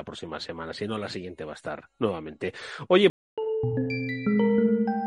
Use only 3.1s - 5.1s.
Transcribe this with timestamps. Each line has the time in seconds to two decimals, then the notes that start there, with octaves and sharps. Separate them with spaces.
3.38 A4
3.63 B2
3.77 C4
3.90 D7
4.09 B6
4.26 G#3
4.39 A#4
4.58 A3
4.87 G5